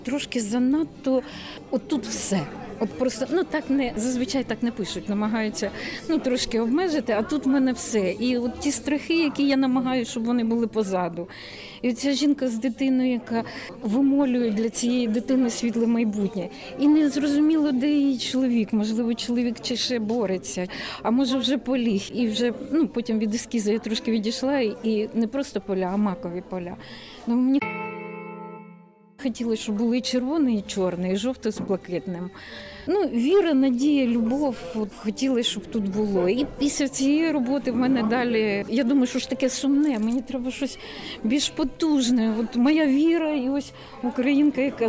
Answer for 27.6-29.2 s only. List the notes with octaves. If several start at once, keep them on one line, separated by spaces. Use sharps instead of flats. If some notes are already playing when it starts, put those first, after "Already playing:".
F3 G#3 A4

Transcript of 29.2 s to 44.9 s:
хотілося, щоб були червоний, і чорний, і жовтий з блакитним. Ну, Віра, надія, любов. От хотілося, щоб тут було. І після цієї роботи в мене далі. Я думаю, що ж таке сумне. Мені треба щось більш потужне. От моя віра, і ось українка, яка